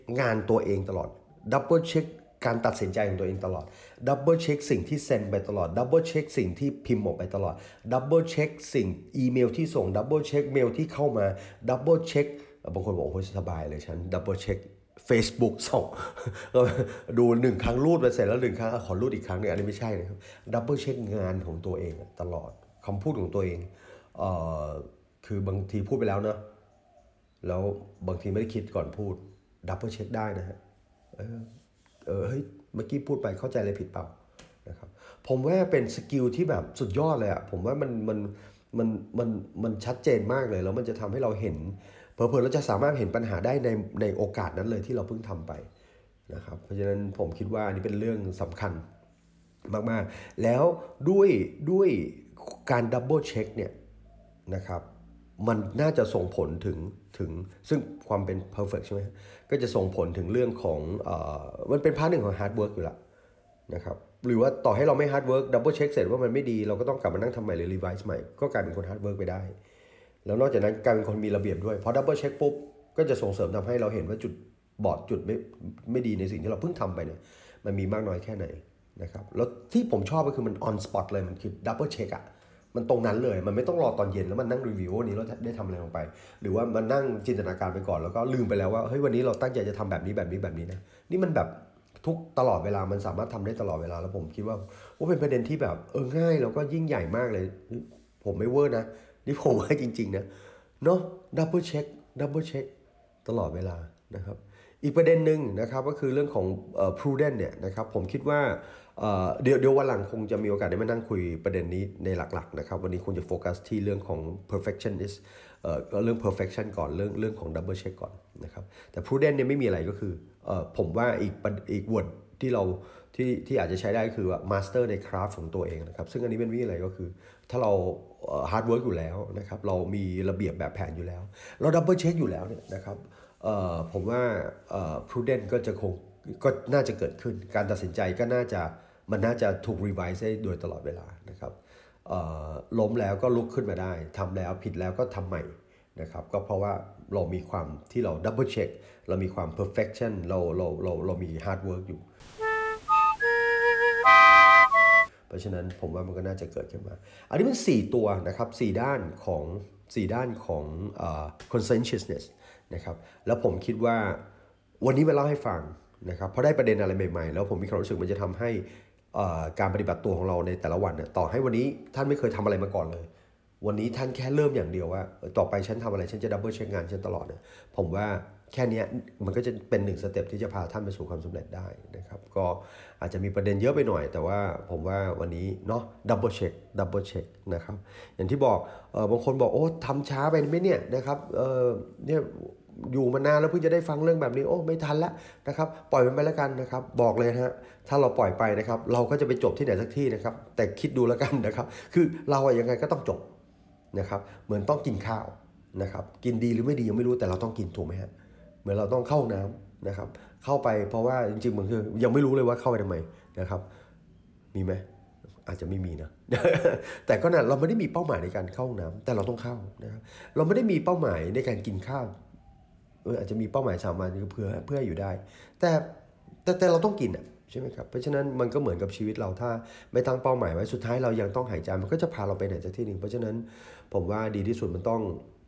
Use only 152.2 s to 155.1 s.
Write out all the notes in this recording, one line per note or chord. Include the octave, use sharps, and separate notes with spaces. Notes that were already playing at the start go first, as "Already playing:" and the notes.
A4
A5 D#6
A#4 G#6
E5 G5 C6 D#6
E5 C#6